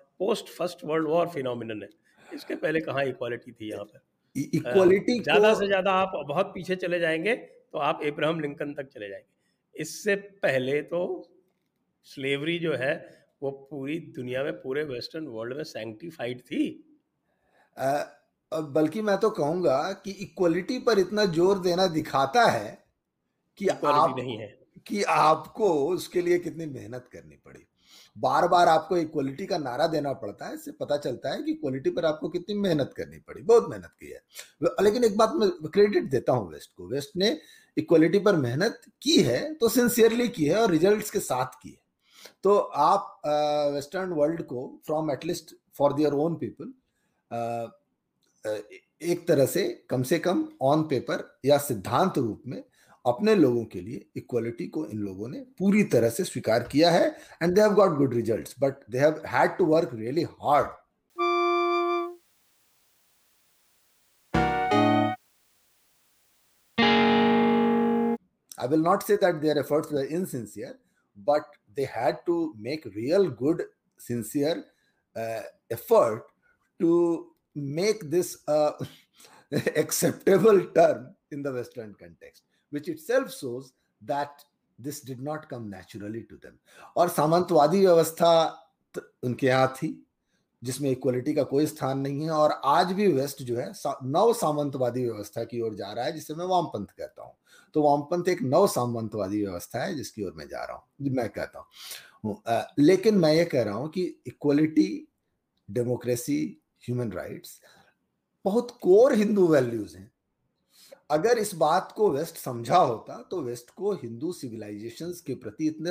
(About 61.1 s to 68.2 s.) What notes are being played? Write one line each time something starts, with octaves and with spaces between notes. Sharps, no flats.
F4 D6
C2 E3 A#3 D4 F#4 A#4 F#5
A2 A3 D4 G#4 D#5
A#3 G#4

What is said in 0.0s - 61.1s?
post first world war phenomenon है। इसके पहले कहाँ इक्वालिटी थी यहाँ पर? इक्वलिटी ज़्यादा से ज़्यादा आप बहुत पीछे चले जाएँगे तो आप इब्राहिम लिंकन तक चले जाएँगे। इससे पहले तो स्लेवरी जो है वो पूरी दुनिया में पूरे वेस्टर्न वर्ल्ड में सैंक्टिफाइड थी। बल्कि मैं तो कहूँगा कि इक्वलिटी पर इतना ज़ोर देना दिखाता है कि आप नहीं है। कि आपको उसके लिए कितनी मेहनत करनी पड़ी। बार बार आपको इक्वलिटी का नारा देना पड़ता है, इससे पता चलता है कि इक्वलिटी पर आपको कितनी मेहनत करनी पड़ी, बहुत मेहनत की है। लेकिन एक बात मैं क्रेडिट देता हूँ वेस्ट को वेस्ट ने इक्वलिटी पर मेहनत की है तो सिंसियरली की है और रिज़ल्ट के साथ की है। तो आप वेस्टर्न वर्ल्ड को from at least for their own people एक तरह से कम से कम ऑन पेपर या सिद्धांत रूप में अपने लोगों के लिए इक्वलिटी को इन लोगों ने पूरी तरह से स्वीकार किया है and they have got good results but they have had to work really hard